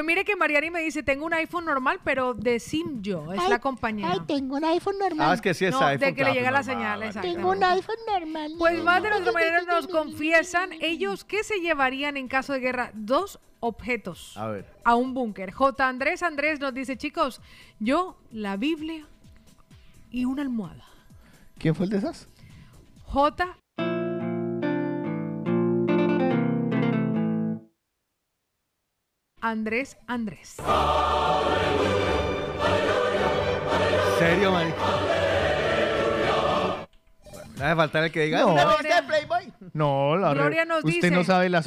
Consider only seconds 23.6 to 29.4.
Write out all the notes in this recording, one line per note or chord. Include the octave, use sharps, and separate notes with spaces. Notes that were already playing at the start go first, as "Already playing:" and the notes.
A#2 F3 E4
A#2 F3
C3 F3 D4
A2 E3
A#2 F3
A2 F3 D4
D4
D4
C4
C3 E3 A#3
C3 E3 A3
A#3
A3
A2 E3